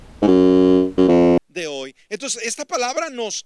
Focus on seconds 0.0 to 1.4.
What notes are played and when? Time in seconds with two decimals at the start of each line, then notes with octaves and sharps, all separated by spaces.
0.22 G#2
0.27 F#2
0.97 F#2
1.08 F2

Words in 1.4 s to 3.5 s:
de hoy. Entonces, esta palabra nos